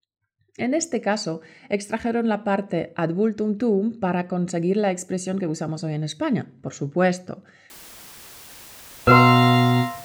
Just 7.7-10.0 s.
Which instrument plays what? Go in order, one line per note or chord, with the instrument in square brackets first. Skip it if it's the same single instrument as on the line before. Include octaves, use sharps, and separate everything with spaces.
[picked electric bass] B2 [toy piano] B4 [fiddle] F5 A#5 [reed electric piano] C6 E6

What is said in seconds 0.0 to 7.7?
En este caso, extrajeron la parte ad vultum tuum para conseguir la expresión que usamos hoy en España, por supuesto